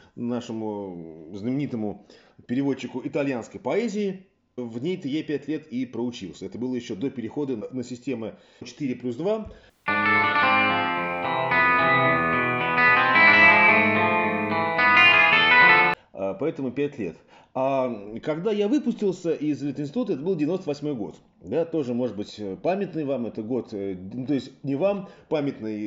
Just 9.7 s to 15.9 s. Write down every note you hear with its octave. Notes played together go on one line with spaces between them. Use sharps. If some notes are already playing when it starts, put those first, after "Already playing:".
G#2 D4
A4
F3
D4
D4
G#2 C4
F3
F2
C3 E3
F2 B3
C3 E3
E2
B2
E2 B3
B3
B2
C4
G#2 E4
D4
E4
F3
G#3
G#2 A3
F3
G#2
E3
G#2 B3
F4
E3
G#4
E2 A4
B4
D3 F3
A4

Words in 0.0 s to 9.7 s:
нашему знаменитому переводчику итальянской поэзии. В ней-то я 5 лет и проучился. Это было еще до перехода на систему 4 плюс 2,